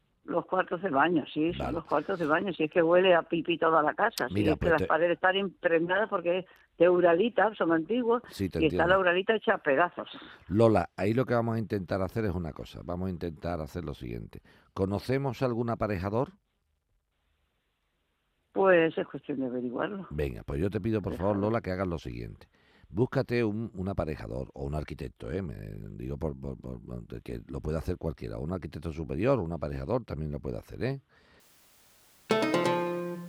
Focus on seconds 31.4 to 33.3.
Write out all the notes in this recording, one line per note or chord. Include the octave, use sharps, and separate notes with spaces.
A3
D#4
F3
F3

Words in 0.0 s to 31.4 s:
Los cuartos de baño, sí, son los cuartos de baño. Si es que huele a pipí toda la casa. Si Mira, es que pues las paredes están impregnadas porque es de uralita, son antiguos, Sí, y está la uralita hecha a pedazos. Lola, ahí lo que vamos a intentar hacer es una cosa. Vamos a intentar hacer lo siguiente. ¿Conocemos algún aparejador? Pues es cuestión de averiguarlo. Venga, pues yo te pido por favor, Lola, que hagas lo siguiente. Búscate un, un aparejador o un arquitecto, ¿eh? Me- digo por, por- que lo puede hacer cualquiera, un arquitecto superior, un aparejador también lo puede hacer, ¿eh?